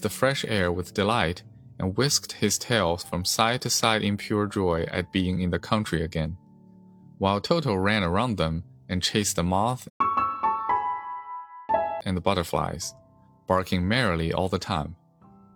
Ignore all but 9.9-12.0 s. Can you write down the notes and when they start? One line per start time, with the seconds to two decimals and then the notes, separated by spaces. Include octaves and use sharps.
10.00 C#6 E6
10.17 C#6 E6
10.43 A5 C#6
10.69 G#5 B5
11.69 A5
11.74 E5 G#5